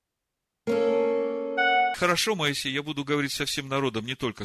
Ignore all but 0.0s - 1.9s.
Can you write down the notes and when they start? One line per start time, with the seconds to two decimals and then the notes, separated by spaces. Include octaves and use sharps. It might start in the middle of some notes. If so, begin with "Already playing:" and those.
0.67 A#3 C#4 A4
1.58 F#5